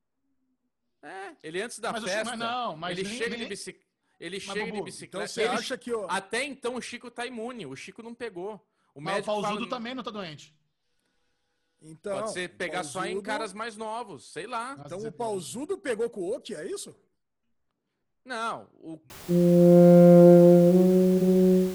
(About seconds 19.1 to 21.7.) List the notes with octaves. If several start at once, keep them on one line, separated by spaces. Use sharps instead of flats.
F3
F#3
F#3